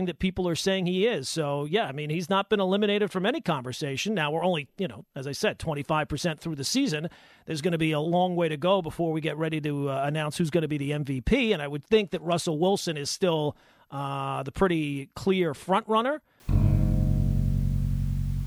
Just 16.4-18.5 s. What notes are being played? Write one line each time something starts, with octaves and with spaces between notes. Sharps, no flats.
F#1 G#2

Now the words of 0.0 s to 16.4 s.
that people are saying he is. So yeah, I mean, he's not been eliminated from any conversation. Now we're only you know as I said, 25 percent through the season. There's going to be a long way to go before we get ready to uh, announce who's going to be the MVP, and I would think that Russell Wilson is still uh, the pretty clear front runner.